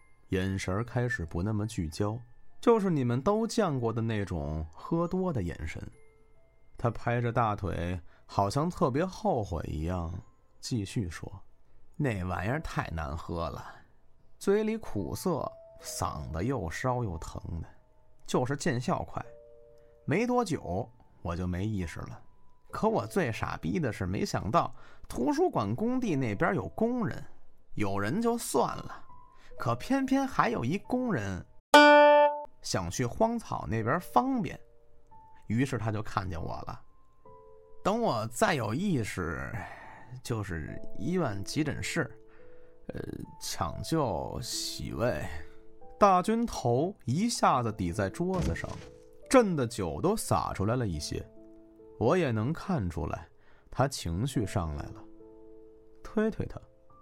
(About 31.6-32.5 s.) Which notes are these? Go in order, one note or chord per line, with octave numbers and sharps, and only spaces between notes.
D4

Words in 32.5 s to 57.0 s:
想去荒草那边方便，于是他就看见我了。等我再有意识，就是医院急诊室，呃，抢救洗胃，大军头一下子抵在桌子上，震的酒都洒出来了一些，我也能看出来。他情绪上来了，推推他，